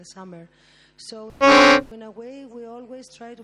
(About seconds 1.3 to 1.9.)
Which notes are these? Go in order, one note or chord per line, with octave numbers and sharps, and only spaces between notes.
D3 C4 C#4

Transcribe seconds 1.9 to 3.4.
in a way, we always try to